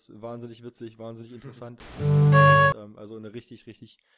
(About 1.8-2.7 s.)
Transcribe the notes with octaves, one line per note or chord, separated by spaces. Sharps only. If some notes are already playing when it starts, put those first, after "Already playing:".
G2 D3
C#5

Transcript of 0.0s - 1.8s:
ist wahnsinnig witzig, wahnsinnig interessant.